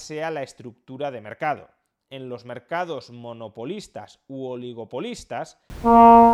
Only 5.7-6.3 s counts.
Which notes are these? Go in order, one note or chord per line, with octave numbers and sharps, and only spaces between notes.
A#3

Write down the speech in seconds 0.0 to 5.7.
sea la estructura de mercado. En los mercados monopolistas u oligopolistas,